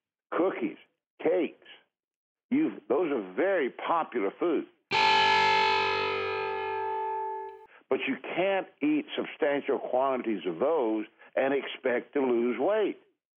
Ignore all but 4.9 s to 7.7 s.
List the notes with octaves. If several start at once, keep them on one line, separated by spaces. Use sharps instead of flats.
G4 A4